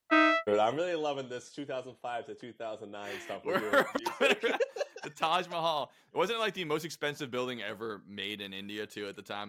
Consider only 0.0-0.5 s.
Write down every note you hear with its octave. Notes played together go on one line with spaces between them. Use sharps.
D#4 E5